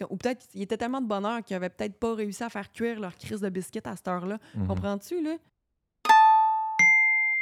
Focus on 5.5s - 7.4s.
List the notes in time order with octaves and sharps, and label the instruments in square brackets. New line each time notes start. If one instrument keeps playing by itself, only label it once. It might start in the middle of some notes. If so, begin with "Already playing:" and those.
[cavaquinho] A5 D#6
[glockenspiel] C7